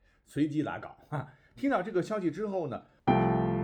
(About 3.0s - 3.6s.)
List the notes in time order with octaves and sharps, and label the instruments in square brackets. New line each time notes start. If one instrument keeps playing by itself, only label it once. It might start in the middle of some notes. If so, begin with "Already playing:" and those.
[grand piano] C2 C3 F3 A3 G5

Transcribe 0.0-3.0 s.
随机来搞。哈，听到这个消息之后呢，